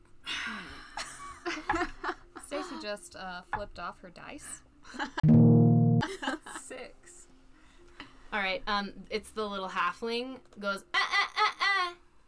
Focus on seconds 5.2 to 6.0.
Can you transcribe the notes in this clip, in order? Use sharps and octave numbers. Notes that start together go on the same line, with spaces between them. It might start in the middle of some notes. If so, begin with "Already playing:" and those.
D#3
A#3
A#2
F3